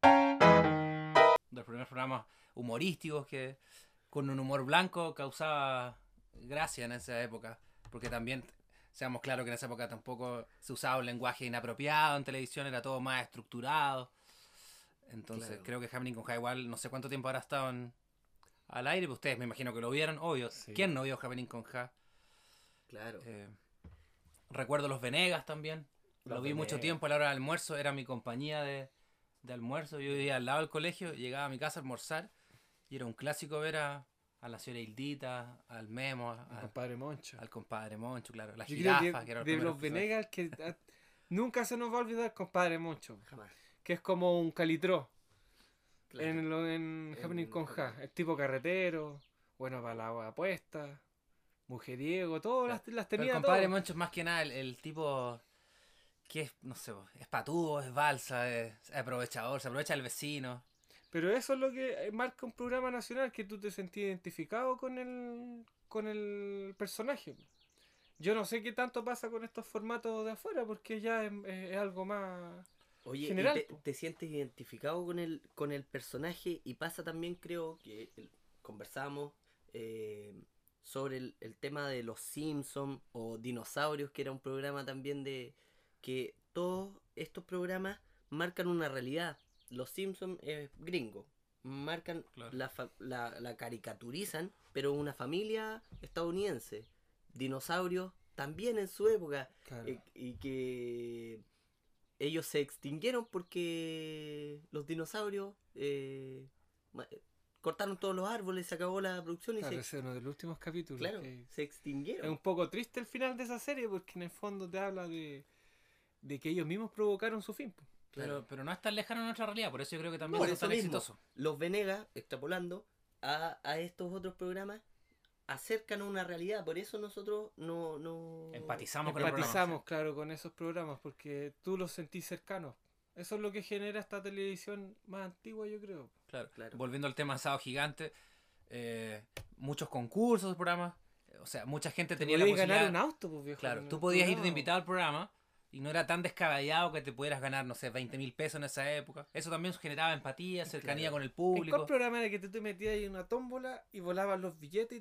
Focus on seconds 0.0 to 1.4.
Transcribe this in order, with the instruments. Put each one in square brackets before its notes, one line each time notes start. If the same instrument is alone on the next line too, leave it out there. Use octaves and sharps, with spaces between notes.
[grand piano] C#4 C#5 F5 G5 A5 A#5
F2 E3 G#3 B4 D#5 B6
D#3
A#4 B4 D#5 E5 G5 B5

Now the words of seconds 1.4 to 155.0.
De los primeros programas humorísticos que con un humor blanco causaba gracia en esa época. Porque también, seamos claros que en esa época tampoco se usaba un lenguaje inapropiado en televisión, era todo más estructurado. Entonces Claro. creo que Happening con Ja igual, no sé cuánto tiempo habrá estado en- al aire, pero ustedes me imagino que lo vieron, obvio. Sí. ¿Quién no vio Happening con Ja? Claro. Eh, recuerdo los Venegas también. Lo vi mucho tiempo a la hora del almuerzo, era mi compañía de, de almuerzo. Yo vivía al lado del colegio, llegaba a mi casa a almorzar y era un clásico ver a, a la señora Hildita, al Memo, a- Mi compadre Moncho. al compadre Moncho, claro, la Yo jirafa, creo que que era el de los Venegas que nunca se nos va a olvidar compadre Moncho. Jamás. Que es como un calitró Claro. en, lo, en En- Happening con Ja. El tipo carretero, bueno para la apuesta, mujeriego, todas las, las Pero tenía. el compadre todas. Moncho es más que nada el, el tipo que es, no sé, es patudo, es balsa, es aprovechador, se aprovecha del vecino. Pero eso es lo que eh, marca un programa nacional, que tú te sentís identificado con el, con el personaje. Yo no sé qué tanto pasa con estos formatos de afuera, porque ya es, es algo más... Oye, ¿y general, te, sientes identificado con el, con el personaje y pasa también, creo, que el- conversamos eh, sobre el, el tema de los Simpsons o Dinosaurios, que era un programa también de que todos estos programas marcan una realidad. Los Simpsons es gringo, marcan Claro. la, la, la caricaturizan, pero una familia estadounidense. Dinosaurios también en su época. Eh, y que ellos se extinguieron porque los dinosaurios eh, cortaron todos los árboles, se acabó la producción y Claro, se, ese es uno de los últimos capítulos. claro, que- se Es extinguieron. un poco triste el final de esa serie, porque en el fondo te habla de, de que ellos mismos provocaron su fin. po. Pero, Claro. pero no es tan lejano a nuestra realidad, por eso yo creo que también Por es tan mismo, exitoso. los Venegas, extrapolando a, a estos otros programas, acercan a una realidad. Por eso nosotros no... no... Empatizamos con el programa. Empatizamos, claro, con esos programas, porque tú los sentís cercanos. Eso es lo que genera esta televisión más antigua, yo creo. Claro. Claro. Volviendo al tema Sábado Gigante, eh, muchos concursos, programas. O sea, mucha gente tenía la posibilidad. ganar un auto, pues viejo. claro, tú podías ir de invitado al programa y no era tan descabellado que te pudieras ganar, no sé, 20 mil pesos en esa época. Eso también generaba empatía, cercanía Claro. con el ¿En cuál público. programa era que tú te metías ahí en una tómbola y volaban los billetes y